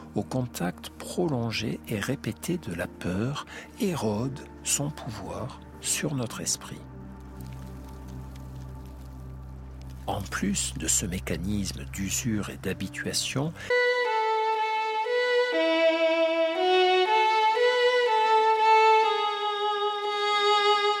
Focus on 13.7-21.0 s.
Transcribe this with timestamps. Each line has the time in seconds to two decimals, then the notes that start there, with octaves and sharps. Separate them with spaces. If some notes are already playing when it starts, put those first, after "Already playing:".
Already playing: B4
14.08 A4
14.57 A4
15.08 B4
15.58 E4
16.58 F#4
17.09 A4
17.59 B4
18.09 A4
18.59 A4
19.09 G#4
20.09 G#4